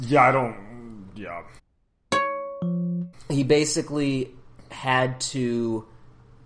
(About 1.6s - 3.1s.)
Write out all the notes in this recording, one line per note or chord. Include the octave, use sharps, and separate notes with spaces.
C#5
F3